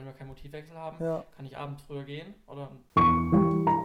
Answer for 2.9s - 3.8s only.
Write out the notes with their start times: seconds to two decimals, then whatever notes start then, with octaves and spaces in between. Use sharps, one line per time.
2.96 E2 C#6
3.32 E3 G3
3.67 A#5